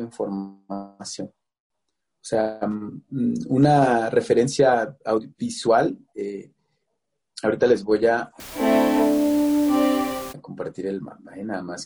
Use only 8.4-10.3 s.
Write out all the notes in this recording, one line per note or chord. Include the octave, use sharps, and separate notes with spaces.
A3 C4 D4 E4
C4 G4 D5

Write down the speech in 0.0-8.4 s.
información. O sea, mm, una referencia visual, eh, ahorita les voy a,